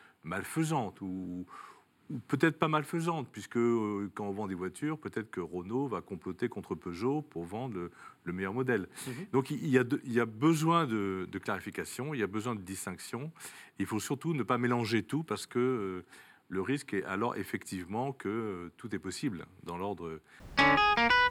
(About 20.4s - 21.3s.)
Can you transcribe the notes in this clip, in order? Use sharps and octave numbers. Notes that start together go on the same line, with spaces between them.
D3 C#4
G#4
A#3
B4